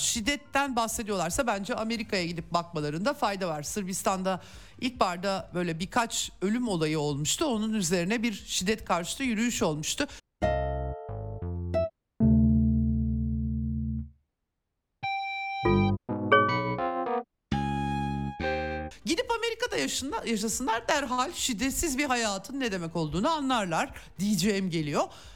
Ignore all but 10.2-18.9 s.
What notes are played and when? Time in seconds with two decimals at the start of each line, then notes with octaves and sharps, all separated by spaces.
10.42 C2 A4 D#5 F5
11.09 G#1
11.42 F2
11.74 E5
12.20 D2 C3 A3
15.04 G5
15.65 G1 F4 A4
16.09 G#2 B2
16.32 G#4 C#5
16.48 B1 B5 C#7
16.78 C4 F4
17.06 A#3 B3
17.52 C#2 G#5
18.40 D#2 G4 C5